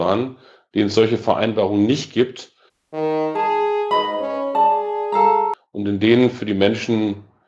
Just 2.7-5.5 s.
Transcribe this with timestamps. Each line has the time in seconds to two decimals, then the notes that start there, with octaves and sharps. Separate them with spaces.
2.93 D#3
3.35 G#4 A5
3.91 G#2 B4 D#5 B5
4.20 C#4
4.55 G#4 D5 A5
5.12 A4 F5 A#5